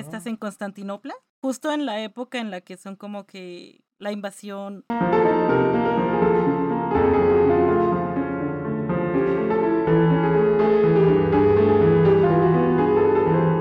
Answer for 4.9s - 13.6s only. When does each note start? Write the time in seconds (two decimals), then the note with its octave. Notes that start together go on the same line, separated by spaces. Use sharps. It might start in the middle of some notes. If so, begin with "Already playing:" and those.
Already playing: A#3
5.01 F3
5.12 A4
5.25 D#4
5.49 C3 A#4
5.73 A#3
5.85 A#4
5.97 F3
6.13 G#4
6.22 F3 A4
6.46 C#3
6.70 A#3
6.91 G#4
6.95 F2 A4
7.13 G#4
7.19 F3
7.31 F#4
7.44 C#3
7.50 F4
7.68 A3 F4
7.92 F3
8.16 C#4
8.40 D3
8.65 A3
8.89 F3
9.14 C#4 G4
9.37 A3
9.50 A4
9.63 E4
9.87 E3 A4
10.10 C#4
10.23 G#4
10.35 A3
10.59 A3 G#4
10.84 E3
10.96 G4
11.08 G2
11.32 G2 G#4
11.57 A3
11.69 G#4
11.81 E3
12.05 G3 G4
12.23 F4
12.30 E3
12.42 F#4
12.54 B3
12.78 G2 G#4
12.96 A4
13.03 G3
13.15 A4
13.26 E3
13.34 C5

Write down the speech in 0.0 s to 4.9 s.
estás en Constantinopla, justo en la época en la que son como que la invasión